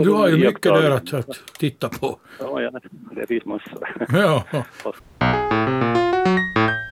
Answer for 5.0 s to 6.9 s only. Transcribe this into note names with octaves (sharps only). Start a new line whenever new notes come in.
B1
G#4
A2
C3
A#2
F4
F#4
F#3
A#6
A2
G6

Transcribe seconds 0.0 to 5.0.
Du har ju mycket där att, att titta på. Ja, ja, det finns massor. Ja,